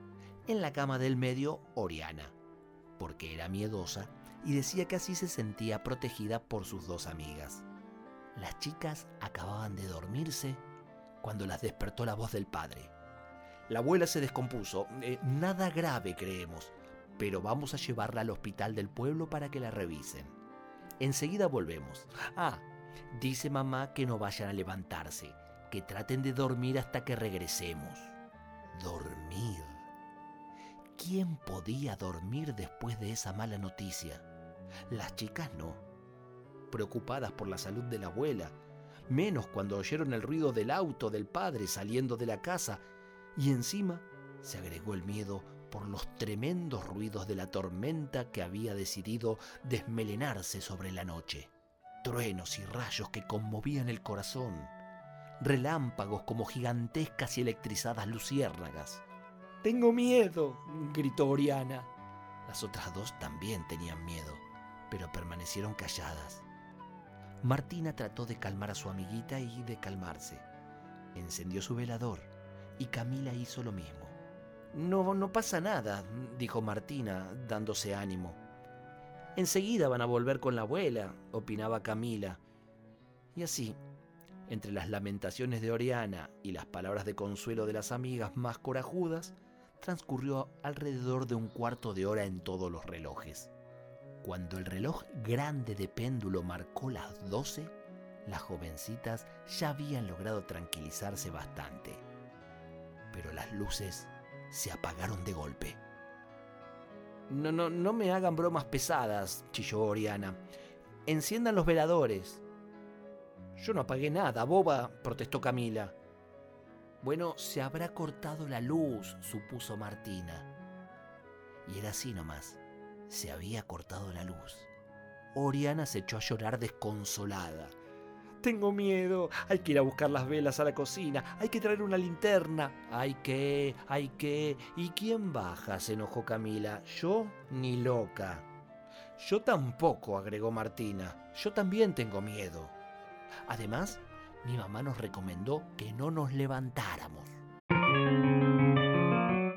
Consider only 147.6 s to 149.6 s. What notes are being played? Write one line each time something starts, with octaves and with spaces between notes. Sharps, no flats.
F3 A#4
D5
C#3
C#5
C4
C#3
C4
C#3
C#3 D5
F3
A#3
F#3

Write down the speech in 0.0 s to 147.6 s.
En la cama del medio, Oriana, porque era miedosa y decía que así se sentía protegida por sus dos amigas. Las chicas acababan de dormirse cuando las despertó la voz del padre. La abuela se descompuso, eh, nada grave creemos, pero vamos a llevarla al hospital del pueblo para que la revisen. Enseguida volvemos. Ah, dice mamá que no vayan a levantarse, que traten de dormir hasta que regresemos. Dormir. ¿Quién podía dormir después de esa mala noticia? Las chicas no. Preocupadas por la salud de la abuela, menos cuando oyeron el ruido del auto del padre saliendo de la casa, y encima se agregó el miedo por los tremendos ruidos de la tormenta que había decidido desmelenarse sobre la noche. Truenos y rayos que conmovían el corazón, relámpagos como gigantescas y electrizadas luciérnagas. Tengo miedo, gritó Oriana. Las otras dos también tenían miedo, pero permanecieron calladas. Martina trató de calmar a su amiguita y de calmarse. Encendió su velador y Camila hizo lo mismo. No, no pasa nada, dijo Martina, dándose ánimo. Enseguida van a volver con la abuela, opinaba Camila. Y así, entre las lamentaciones de Oriana y las palabras de consuelo de las amigas más corajudas, transcurrió alrededor de un cuarto de hora en todos los relojes. Cuando el reloj grande de péndulo marcó las doce, las jovencitas ya habían logrado tranquilizarse bastante. Pero las luces se apagaron de golpe. No, no, no me hagan bromas pesadas, chilló Oriana. Enciendan los veladores. Yo no apagué nada, boba, protestó Camila. Bueno, se habrá cortado la luz, supuso Martina. Y era así nomás. Se había cortado la luz. Oriana se echó a llorar desconsolada. Tengo miedo. Hay que ir a buscar las velas a la cocina. Hay que traer una linterna. Hay que, hay que. ¿Y quién baja? se enojó Camila. Yo ni loca. Yo tampoco, agregó Martina. Yo también tengo miedo. Además, mi mamá nos recomendó que no nos levantáramos.